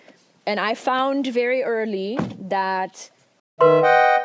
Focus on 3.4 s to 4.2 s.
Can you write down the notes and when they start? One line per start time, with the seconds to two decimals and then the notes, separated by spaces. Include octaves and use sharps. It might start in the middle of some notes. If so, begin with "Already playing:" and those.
3.61 D#3 B4 E5 C6
3.83 D#5 F#5 G5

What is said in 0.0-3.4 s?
And I found very early that